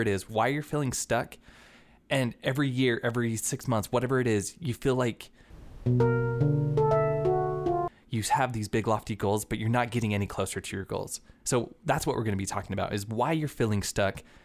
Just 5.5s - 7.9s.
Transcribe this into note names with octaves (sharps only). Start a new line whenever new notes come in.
B2
A#4
D3
A4
E5
F#4
F4